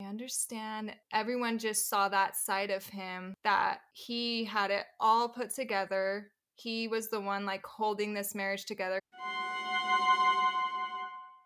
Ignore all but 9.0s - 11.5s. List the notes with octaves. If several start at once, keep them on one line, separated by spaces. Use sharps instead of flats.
F#5 C6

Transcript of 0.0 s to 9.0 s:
understand everyone just saw that side of him that he had it all put together he was the one like holding this marriage together